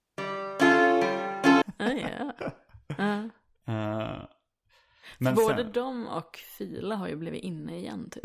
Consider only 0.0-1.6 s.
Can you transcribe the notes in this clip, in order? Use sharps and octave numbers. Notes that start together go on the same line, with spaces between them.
G3
C#4 F4 A4
G3
C#4 F4 A4